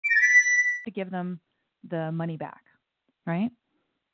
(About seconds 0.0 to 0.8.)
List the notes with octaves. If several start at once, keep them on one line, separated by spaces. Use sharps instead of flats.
D7
A#6
A6
B6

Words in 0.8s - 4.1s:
to give them the money back, right?